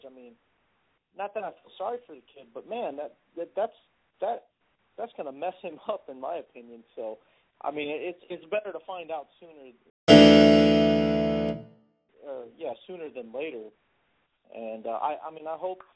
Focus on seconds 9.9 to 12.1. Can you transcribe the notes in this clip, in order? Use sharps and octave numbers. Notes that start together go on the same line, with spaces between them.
D2 D3 E3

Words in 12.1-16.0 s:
uh, yeah, sooner than later. And uh, I, I mean, I hope